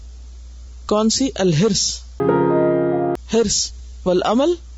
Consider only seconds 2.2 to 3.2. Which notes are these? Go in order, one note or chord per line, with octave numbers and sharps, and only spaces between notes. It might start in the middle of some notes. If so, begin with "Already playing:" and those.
Already playing: F2 C#3 F4 G4 G#4
A#4
D#5
F5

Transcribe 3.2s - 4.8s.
ہرس والعمل